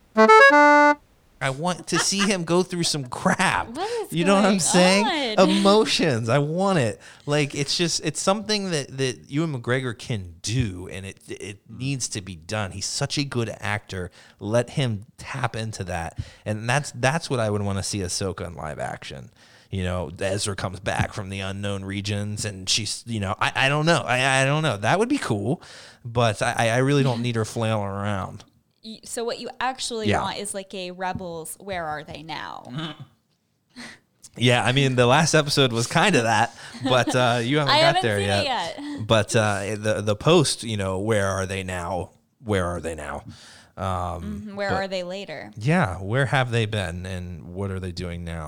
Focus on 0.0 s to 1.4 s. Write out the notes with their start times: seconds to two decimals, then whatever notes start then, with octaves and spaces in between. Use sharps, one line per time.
0.17 A3
0.28 A4
0.40 C#5
0.51 D4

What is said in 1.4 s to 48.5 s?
I want to see him go through some crap. You know what I'm saying? on? Emotions. I want it. Like it's just it's something that that Ewan McGregor can do, and it it needs to be done. He's such a good actor. Let him tap into that, and that's that's what I would want to see Ahsoka in live action. You know, Ezra comes back from the unknown regions, and she's you know I, I don't know I, I don't know that would be cool, but I I really don't need her flailing around. So what you actually Yeah. want is like a rebels. Where are they now? Yeah, I mean the last episode was kind of that, but uh, you haven't I got haven't there yet. yet. But uh, the the post, you know, where are they now? Where are they now? Um, Where but- are they later? Yeah, where have they been, and what are they doing now?